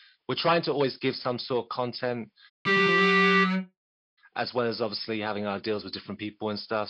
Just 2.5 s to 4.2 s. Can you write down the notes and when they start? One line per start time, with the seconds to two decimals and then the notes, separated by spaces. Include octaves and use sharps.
2.66 G3 G4
2.77 F#3
2.86 F3
2.98 F#3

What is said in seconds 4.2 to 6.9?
as well as obviously having our deals with different people and stuff.